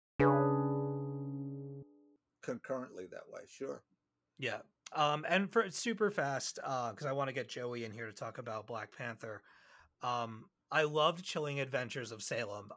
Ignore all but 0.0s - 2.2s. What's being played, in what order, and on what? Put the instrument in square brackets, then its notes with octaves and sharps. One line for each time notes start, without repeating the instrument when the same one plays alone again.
[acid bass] C#3 [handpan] D4 G#4 B4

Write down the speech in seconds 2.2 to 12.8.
concurrently that way. Sure. Yeah. Um, and for super fast, because I want to get Joey in here to talk about Black Panther. Um, I loved Chilling Adventures of Salem.